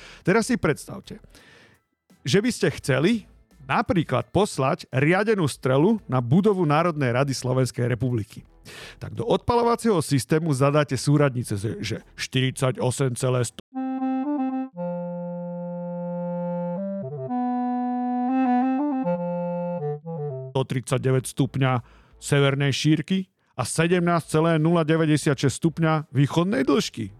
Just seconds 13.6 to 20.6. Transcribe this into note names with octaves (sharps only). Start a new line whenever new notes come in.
C4
C4
D4
C4
C4
F3
G3
C3
D3
C3
B3
C4
B3
C4
D4
C4
F3
F3
D3
E3
D3
C3